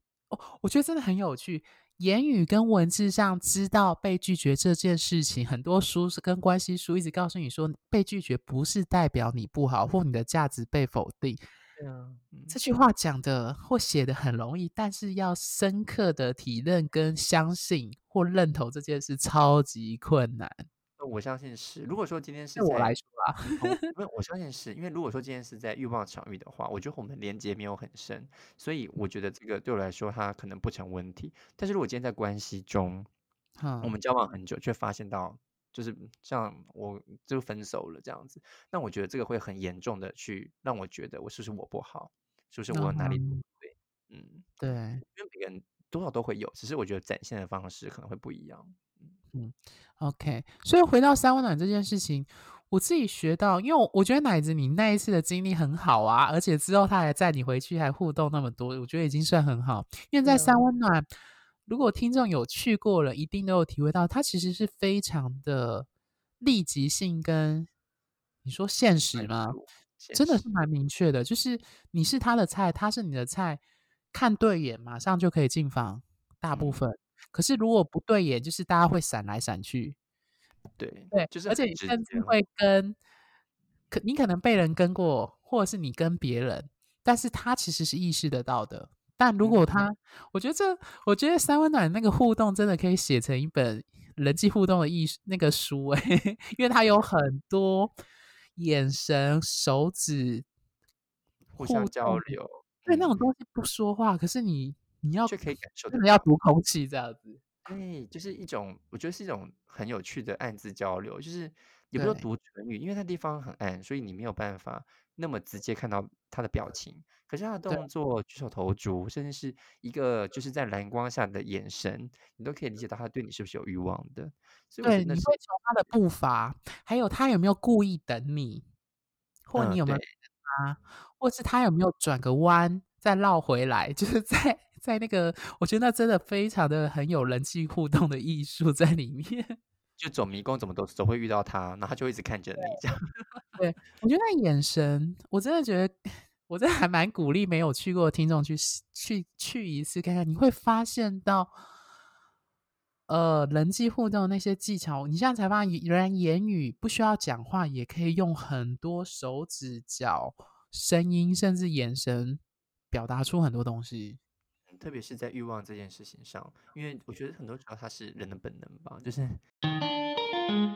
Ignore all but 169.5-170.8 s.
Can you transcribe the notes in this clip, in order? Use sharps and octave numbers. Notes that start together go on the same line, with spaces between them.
D#3
D4
A#4
F4
G#3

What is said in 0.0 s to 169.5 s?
哦，我觉得真的很有趣。言语跟文字上知道被拒绝这件事情，很多书是跟关系书一直告诉你说，被拒绝不是代表你不好或你的价值被否定。这句话讲的或写的很容易，但是要深刻的体认跟相信或认同这件事超级困难。我相信是。如果说今天是我来说啊，因为我相信是因为如果说今天是在欲望场域的话，我觉得我们连接没有很深，所以我觉得这个对我来说它可能不成问题。但是如果今天在关系中，我们交往很久，却发现到。就是像我就分手了这样子，那我觉得这个会很严重的去让我觉得我是不是我不好，是不是我哪里不对？嗯，对，因为每个人多少都会有，只是我觉得展现的方式可能会不一样。嗯，OK，所以回到三温暖这件事情，我自己学到，因为我觉得奶子你那一次的经历很好啊，而且之后他还载你回去，还互动那么多，我觉得已经算很好，因为在三温暖。如果听众有去过了，一定都有体会到，它其实是非常的立即性，跟你说现实吗？真的是蛮明确的，就是你是他的菜，他是你的菜，看对眼马上就可以进房，大部分。可是如果不对眼，就是大家会闪来闪去。对对，就是而且你甚至会跟，可你可能被人跟过，或者是你跟别人，但是他其实是意识得到的。但如果他，我觉得这，我觉得三温暖那个互动真的可以写成一本人际互动的艺那个书诶， 因为它有很多眼神、手指互相交动流，对，那嗯种东西不说话，可是你你要却可以感受真得到。的要读空气这样子。对，就是一种我觉得是一种很有趣的暗自交流，就是也不是说。读唇语，因为它地方很暗，所以你没有办法那么直接看到他的表情。可是他的。动作、举手投足，甚至是一个就是在蓝光下的眼神，你都可以理解到他对你是不是有欲望的。所以你会从他的步伐，还有他有没有故意等你，或嗯，你有没有对。等他，或是他有没有转个弯再绕回来，就是在在那个我觉得那真的非常的很有人际互动的艺术在里面。就走迷宫怎么都总会遇到他，然后他就一直看着你这样。对，我觉得那眼神，我真的觉得我真的还蛮鼓励没有去过的听众去去去一次看看，你会发现到，呃，人际互动那些技巧，你现在才发现，原来言语不需要讲话，也可以用很多手指、脚、声音，甚至眼神表达出很多东西。嗯，特别是在欲望这件事情上，因为我觉得很多时候它是人的本能吧，就是